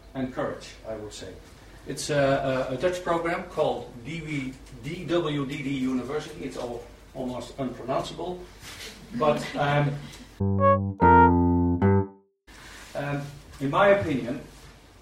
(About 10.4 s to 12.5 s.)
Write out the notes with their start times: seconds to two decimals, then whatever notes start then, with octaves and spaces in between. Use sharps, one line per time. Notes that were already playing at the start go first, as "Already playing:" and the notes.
Already playing: G2
10.61 C#5
11.02 F2 A#4
11.82 G2